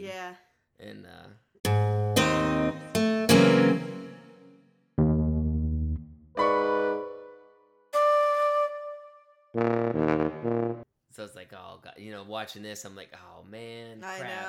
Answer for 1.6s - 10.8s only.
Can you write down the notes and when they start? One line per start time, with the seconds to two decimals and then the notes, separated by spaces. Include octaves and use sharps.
1.65 G#2
2.16 D#2 C4 D#4 D#5
2.95 A3
3.29 C#3 E3 F#3 A#3 C4 C#4
4.98 D#2
6.37 G#2 B4 D5 B5 C#6
7.94 D5
9.55 A#2
9.94 D#2
10.43 A#2